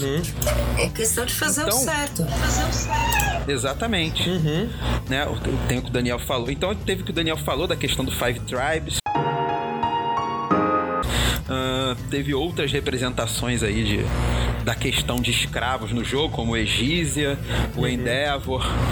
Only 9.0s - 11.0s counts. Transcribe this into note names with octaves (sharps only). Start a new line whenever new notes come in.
G#5
D#2 C#3 A#3 A#5
G#5
A#5
C#6
F2 D#3 G#3 D#6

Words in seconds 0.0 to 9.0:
Uhum. É questão de fazer então, o certo. Fazer o certo. Exatamente. Uhum. Né, tem o que o Daniel falou. Então teve o que o Daniel falou da questão do Five Tribes.